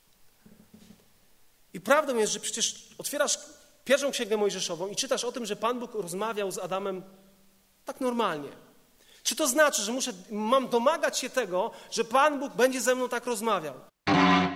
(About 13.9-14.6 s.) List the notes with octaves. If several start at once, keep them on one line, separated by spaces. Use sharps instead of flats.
F#2
F2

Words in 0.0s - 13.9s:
I prawdą jest, że przecież otwierasz pierwszą księgę Mojżeszową i czytasz o tym, że Pan Bóg rozmawiał z Adamem tak normalnie. Czy to znaczy, że muszę, mam domagać się tego, że Pan Bóg będzie ze mną tak rozmawiał